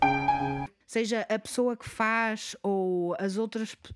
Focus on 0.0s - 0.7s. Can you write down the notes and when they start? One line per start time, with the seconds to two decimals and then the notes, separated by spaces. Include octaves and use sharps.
0.02 C#3 G5
0.28 G#5
0.40 C#3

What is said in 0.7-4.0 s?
seja a pessoa que faz ou as outras